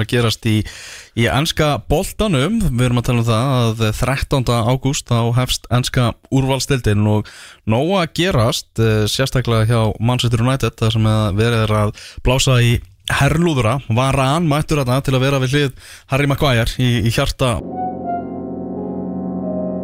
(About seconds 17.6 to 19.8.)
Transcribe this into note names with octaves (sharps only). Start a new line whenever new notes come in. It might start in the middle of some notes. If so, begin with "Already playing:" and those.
Already playing: F#1 F2 C3 F#3
F#5
F5
G#4
D#5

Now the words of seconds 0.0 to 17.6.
er að gerast í, í ennska boltanum, við erum að tala um það að 13. ágúst þá hefst ennska úrvalstildin og nóg að gerast, uh, sérstaklega hjá Manchester United, það sem að verið er að blása í herlúðura, var hann mættur þarna til að vera við hlið Harry Maguire í, í hjarta